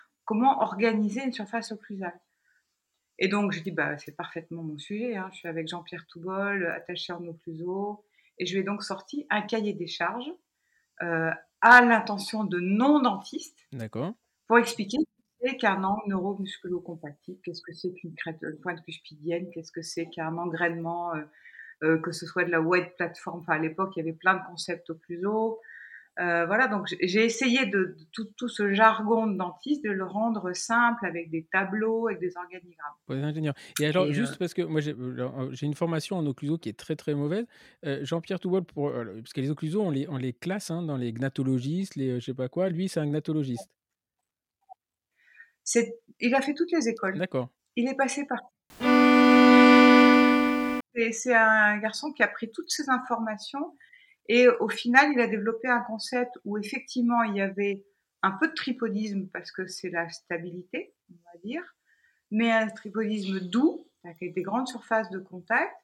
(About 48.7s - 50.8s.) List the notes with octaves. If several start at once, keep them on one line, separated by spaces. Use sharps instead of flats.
B3 D4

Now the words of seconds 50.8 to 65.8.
C'est un garçon qui a pris toutes ces informations et au final, il a développé un concept où effectivement, il y avait un peu de tripodisme parce que c'est la stabilité, on va dire, mais un tripodisme doux avec des grandes surfaces de contact.